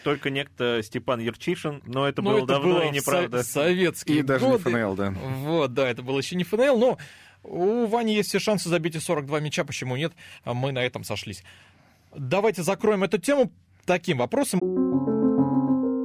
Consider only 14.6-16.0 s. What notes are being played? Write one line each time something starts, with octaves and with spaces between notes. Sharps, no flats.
F#3
C4
C#3
A3
C4
C#3
C4
C4
A#4